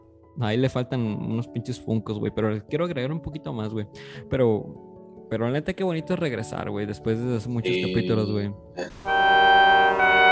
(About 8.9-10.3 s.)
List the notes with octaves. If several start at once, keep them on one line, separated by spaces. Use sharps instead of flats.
F#2 D#3 G3 G5
F#5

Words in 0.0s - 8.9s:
Ahí le faltan unos pinches funcos, güey. Pero quiero agregar un poquito más, güey. Pero pero la neta, qué bonito es regresar, güey, después de hace muchos capítulos, güey.